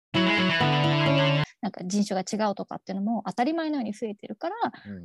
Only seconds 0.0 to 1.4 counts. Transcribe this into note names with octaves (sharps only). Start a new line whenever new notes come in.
F#3 E4
G#3
F#3 E4
E3
D3 B3
E4
C#4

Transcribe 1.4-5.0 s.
なんか人種が違うとかっていうのも当たり前のように増えてるからうん。